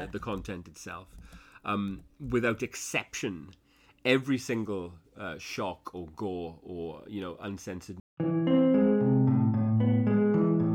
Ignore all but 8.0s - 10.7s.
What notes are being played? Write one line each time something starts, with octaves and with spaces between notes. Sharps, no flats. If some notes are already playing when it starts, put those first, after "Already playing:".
E3
C4
G#3
C3
A2
A2
B3
G#3
E3
A2